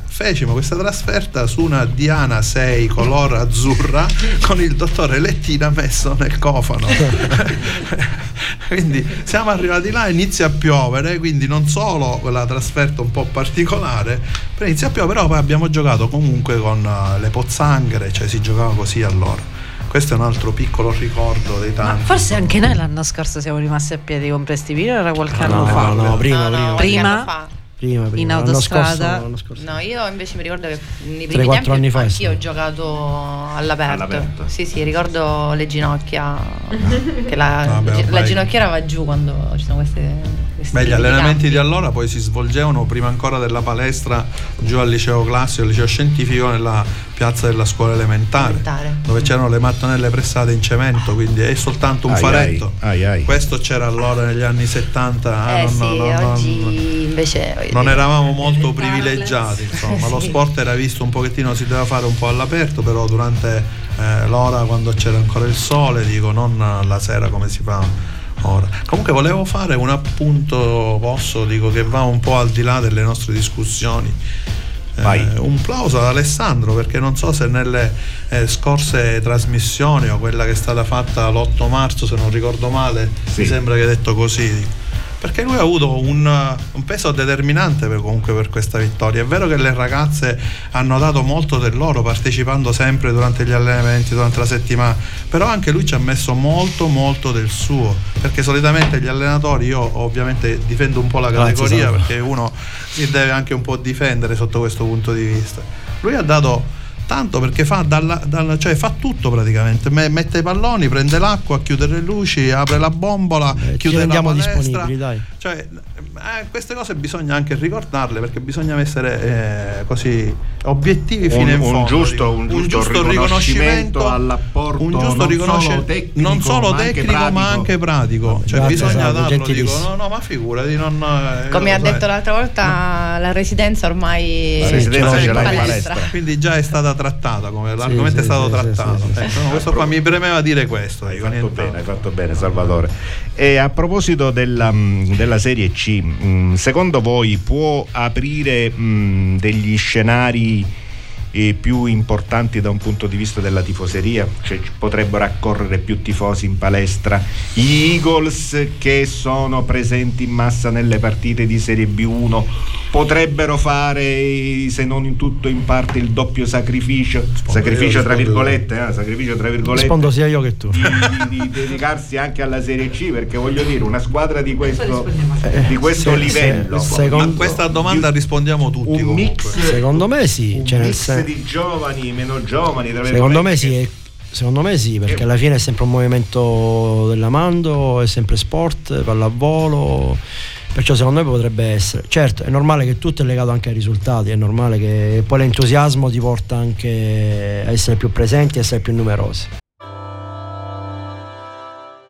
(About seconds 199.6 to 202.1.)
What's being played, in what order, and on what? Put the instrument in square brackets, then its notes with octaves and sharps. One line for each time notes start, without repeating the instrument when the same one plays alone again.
[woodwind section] G2 [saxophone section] C3 E4 D5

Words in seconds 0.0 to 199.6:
fecimo questa trasferta su una Diana 6 color azzurra con il dottore Lettina messo nel cofano. quindi siamo arrivati là, inizia a piovere, quindi non solo quella trasferta un po' particolare, però inizia a piovere, però poi abbiamo giocato comunque con eh, le pozzanghere, cioè si giocava così allora. Questo è un altro piccolo ricordo dei Ma tanti. forse anche noi l'anno scorso siamo rimasti a piedi con Prestivino, era qualche No, anno fa. no, prima, No, no, prima. qualche Prima? anno fa. Prima, prima. In L'anno autostrada? scorso- l'anno scorso. No, io invece mi ricordo che nei Tre, primi quattro tempi anni fa, anch'io sì. ho giocato all'aperto. All'aperto. Sì, sì, ricordo le ginocchia. che la, Vabbè, la ormai- ginocchiera va giù quando ci sono queste. Beh, gli allenamenti di allora poi si svolgevano prima ancora della palestra giù al liceo classico, al liceo scientifico nella piazza della scuola elementare, Elementare. dove c'erano le mattonelle pressate in cemento, quindi è soltanto un Ai, faretto. ai, ai, ai. Questo c'era allora negli anni 70. ah, Eh non- sì, non- non- oggi invece. voglio non eravamo molto privilegiati, insomma, lo Sì. sport era visto un pochettino, si doveva fare un po' all'aperto, però durante eh, l'ora quando c'era ancora il sole, dico, non la sera come si fa ora. Comunque volevo fare un appunto posso, dico che va un po' al di là delle nostre discussioni. Eh, un plauso ad Alessandro perché non so se nelle eh, scorse trasmissioni o quella che è stata fatta l'8 marzo se non ricordo male Sì. mi sembra che hai detto così perché lui ha avuto un, un peso determinante per, comunque per questa vittoria. È vero che le ragazze hanno dato molto del loro partecipando sempre durante gli allenamenti, durante la settimana, però anche lui ci ha messo molto molto del suo, perché solitamente gli allenatori, io ovviamente difendo un po' la Grazie, categoria Salvo. perché uno si deve anche un po' difendere sotto questo punto di vista. Lui ha dato tanto perché fa, dalla- dalla- cioè fa tutto praticamente, Me- mette i palloni, prende l'acqua, chiude le luci, apre la bombola, Eh, chiude la palestra. disponibili, dai. Cioè, eh, queste cose bisogna anche ricordarle perché bisogna essere eh, così obiettivi fino Un- in un fondo. giusto- dico. un giusto riconoscimento all'apporto un giusto non solo tecnico, non solo ma anche tecnico ma pratico. anche pratico. Cioè, Grazie, bisogna Salvo, darlo. Dico, no, no, ma figurati, non, eh, Come ha sai. detto l'altra volta, la residenza ormai La Sì, residenza ce l'hai in palestra. Quindi già è stata trattata, come l'argomento sì, è stato sì, trattato. sì, sì, sì. Ecco, no, questo qua mi premeva dire questo. Hai fatto bene, hai fatto bene Salvatore. E a proposito della, mh, della Serie C, mh, secondo voi può aprire mh, degli scenari eh, più importanti da un punto di vista della tifoseria, cioè ci potrebbero accorrere più tifosi in palestra, gli Eagles che sono presenti in massa nelle partite di Serie B1 potrebbero fare se non in tutto in parte il doppio sacrificio, sacrificio io, tra rispondo virgolette, eh, sacrificio tra virgolette. Rispondo sia io che tu. di, di dedicarsi anche alla Serie C perché voglio dire una squadra di questo, di questo se- livello. se- secondo- A questa domanda rispondiamo tutti. un mix, Secondo me sì, un cioè nel mix sen- di giovani, meno giovani, Secondo me sì, secondo me sì, perché alla fine è sempre un movimento dell'amando, è sempre sport, pallavolo, perciò secondo me potrebbe essere. Certo, è normale che tutto è legato anche ai risultati, è normale che poi l'entusiasmo ti porta anche a essere più presenti, a essere più numerosi.